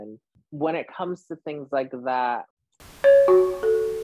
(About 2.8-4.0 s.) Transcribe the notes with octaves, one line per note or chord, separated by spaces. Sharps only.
C#5
F#4
A4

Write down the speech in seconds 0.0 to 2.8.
And when it comes to things like that